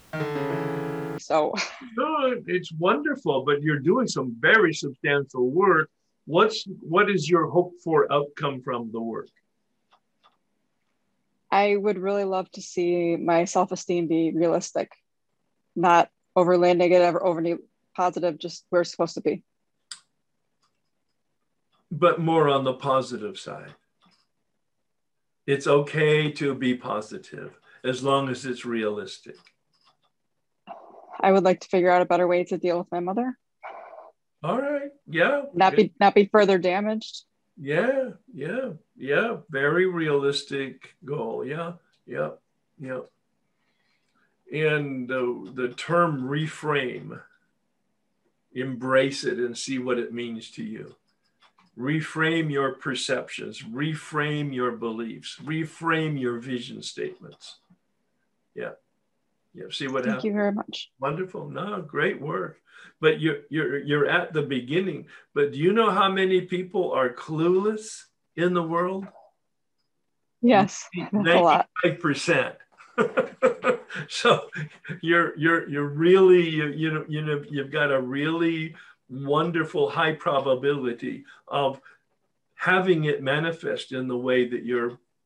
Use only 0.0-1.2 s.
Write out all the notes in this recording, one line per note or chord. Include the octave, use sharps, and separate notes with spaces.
D#3
D3
C#3
E3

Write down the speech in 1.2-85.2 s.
So no, it's wonderful, but you're doing some very substantial work. What's what is your hope for outcome from the work? I would really love to see my self esteem be realistic, not overly negative or overly positive, just where it's supposed to be. But more on the positive side. It's okay to be positive as long as it's realistic. I would like to figure out a better way to deal with my mother. All right. Yeah. Not be not be further damaged. Yeah. Yeah. Yeah. Very realistic goal. Yeah. Yeah. Yeah. And the, the term reframe, embrace it and see what it means to you. Reframe your perceptions, reframe your beliefs, reframe your vision statements. Yeah. Yeah. See what Thank happens. you very much. Wonderful. No, great work. But you're you're you're at the beginning. But do you know how many people are clueless in the world? Yes, that's a lot. Ninety-five percent. so you're you're you're really you, you know you know you've got a really wonderful high probability of having it manifest in the way that you're